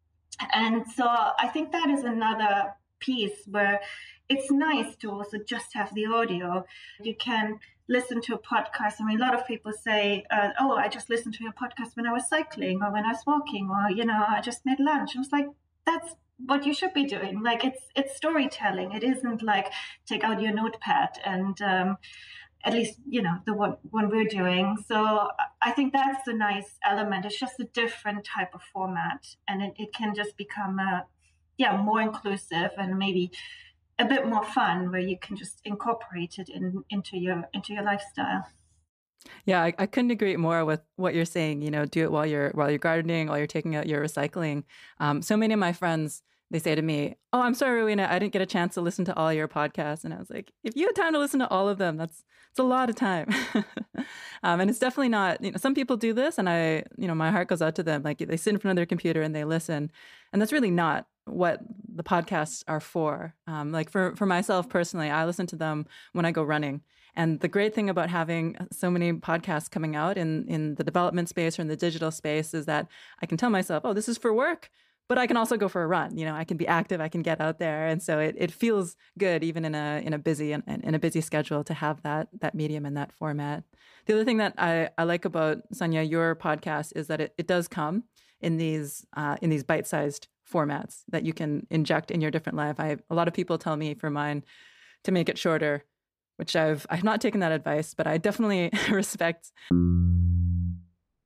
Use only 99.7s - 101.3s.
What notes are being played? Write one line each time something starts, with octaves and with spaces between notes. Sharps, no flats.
F2